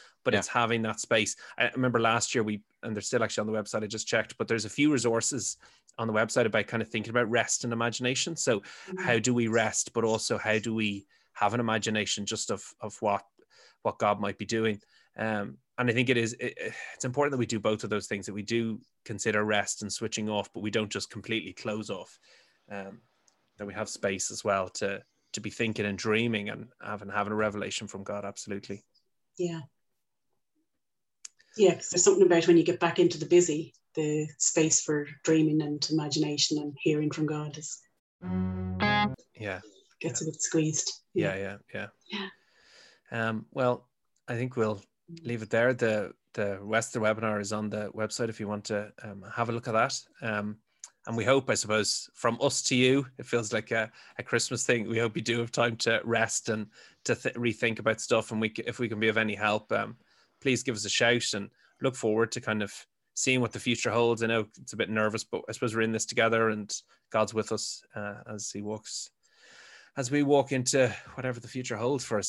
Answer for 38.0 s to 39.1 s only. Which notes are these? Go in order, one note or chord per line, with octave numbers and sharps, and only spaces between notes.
F#2 F#3
C3 G#3 G#4